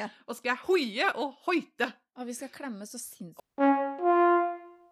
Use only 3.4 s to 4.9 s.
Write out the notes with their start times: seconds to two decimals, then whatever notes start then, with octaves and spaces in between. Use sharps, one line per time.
3.58 C#4
4.01 F4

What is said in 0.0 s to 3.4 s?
Og skal jeg hoie og hoite Og vi skal klemme så sinnssykt.